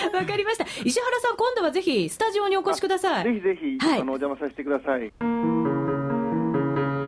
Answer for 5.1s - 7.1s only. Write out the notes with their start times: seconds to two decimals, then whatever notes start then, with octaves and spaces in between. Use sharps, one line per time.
5.21 A#3
5.43 E3
5.65 C#3
5.88 C#3
6.10 A#3
6.32 E3
6.54 C#3
6.76 C#3